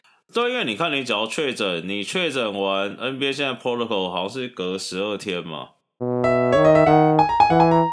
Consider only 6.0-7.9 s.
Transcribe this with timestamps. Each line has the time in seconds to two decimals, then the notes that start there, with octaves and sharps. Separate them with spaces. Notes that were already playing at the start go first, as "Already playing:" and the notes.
Already playing: B2
6.24 E5
6.52 D#3 C#5
6.65 D#5
6.75 E5
6.86 D#3 F#5
7.19 G#5
7.29 A#5
7.40 G#5
7.50 E3 F#5
7.60 G#5
7.71 A#5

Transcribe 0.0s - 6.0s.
对，因为你看，你只要确诊，你确诊完，NBA 现在 protocol 好像是隔十二天嘛，